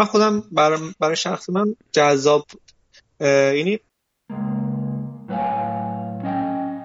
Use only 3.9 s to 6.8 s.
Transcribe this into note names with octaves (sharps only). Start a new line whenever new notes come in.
C#2 G#3 A#3
A2 F#3 B4 C#5 F5 G#5
C#4 D#5 G5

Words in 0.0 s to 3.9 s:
خودم برای, برای شخص من جذاب بود. یعنی